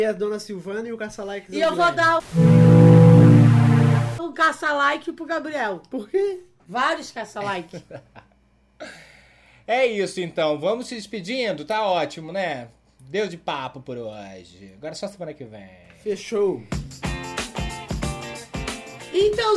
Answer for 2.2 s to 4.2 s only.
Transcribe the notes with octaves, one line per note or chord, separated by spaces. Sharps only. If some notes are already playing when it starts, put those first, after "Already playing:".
A#2 D3 E3